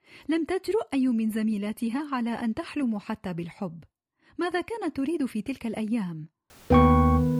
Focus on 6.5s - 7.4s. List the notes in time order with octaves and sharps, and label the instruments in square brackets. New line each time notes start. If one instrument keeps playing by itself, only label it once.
[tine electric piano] D#2 G5 C#6 [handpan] D#3 B3 B4